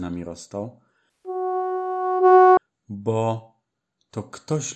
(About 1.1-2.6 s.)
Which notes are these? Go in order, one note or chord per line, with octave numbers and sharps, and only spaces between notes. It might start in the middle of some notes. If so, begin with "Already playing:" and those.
F#4
F#4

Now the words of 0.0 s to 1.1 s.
nami rozstał,